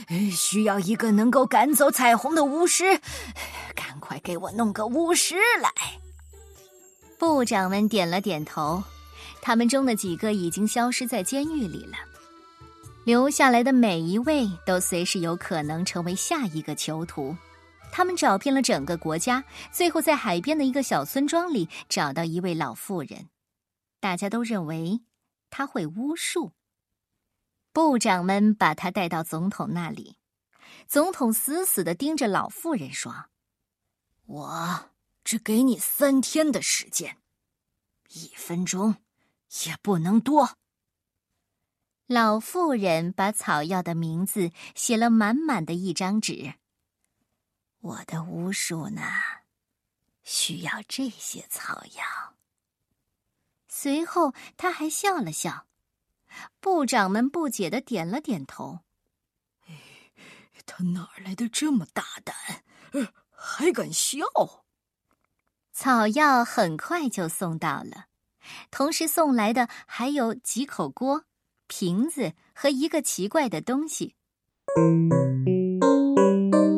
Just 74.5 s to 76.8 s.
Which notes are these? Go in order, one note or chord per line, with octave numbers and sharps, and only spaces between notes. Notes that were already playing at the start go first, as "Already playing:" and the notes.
C#5
E3 A#4 C5
C3 B4 C#5
F#3
C#4 A#4 C5
G3 B4 C#5
D#4 C5 D5